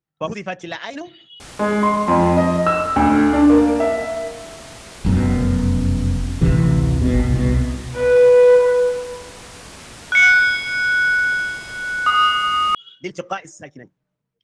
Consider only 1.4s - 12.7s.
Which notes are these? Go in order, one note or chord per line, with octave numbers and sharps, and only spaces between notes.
G#3
C6
F2
D#5
E6
D2
D4
A#3
E5
F1 F#2 B2
A1 D2 C3 E3
G1 B2
C2 B2
B4
F#6 C#7
D#6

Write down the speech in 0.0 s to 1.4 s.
فحذفت العين